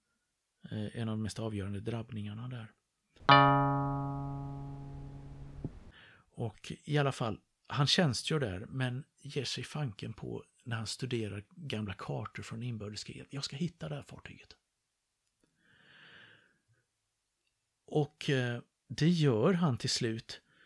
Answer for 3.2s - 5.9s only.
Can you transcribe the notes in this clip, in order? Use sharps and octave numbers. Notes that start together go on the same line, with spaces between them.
C#3 D5